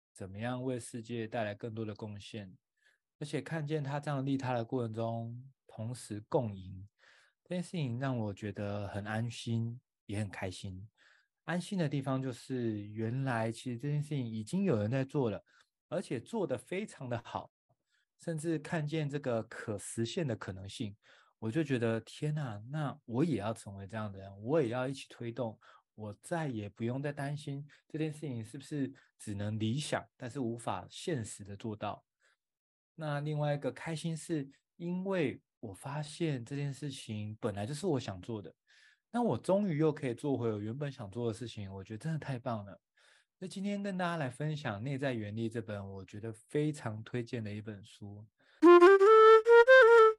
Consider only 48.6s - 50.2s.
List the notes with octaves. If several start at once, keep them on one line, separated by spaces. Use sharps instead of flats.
D#4
F4
F4
G4
G4
A4
A#4
C5
A4
A#4
A4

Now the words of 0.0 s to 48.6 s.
怎么样为世界带来更多的贡献，而且看见他这样利他的过程中，同时共赢，这件事情让我觉得很安心，也很开心。安心的地方就是原来其实这件事情已经有人在做了，而且做得非常的好。甚至看见这个可实现的可能性，我就觉得天哪，那我也要成为这样的人，我也要一起推动，我再也不用再担心这件事情是不是只能理想，但是无法现实的做到。那另外一个开心是，因为我发现这件事情本来就是我想做的，那我终于又可以做回我原本想做的事情，我觉得真的太棒了。那今天跟大家来分享《内在原力》这本我觉得非常推荐的一本书。